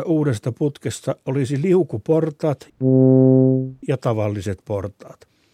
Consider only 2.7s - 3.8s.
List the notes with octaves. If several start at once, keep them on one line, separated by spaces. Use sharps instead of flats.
C3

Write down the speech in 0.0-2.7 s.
uudesta putkesta olisi liukuportaat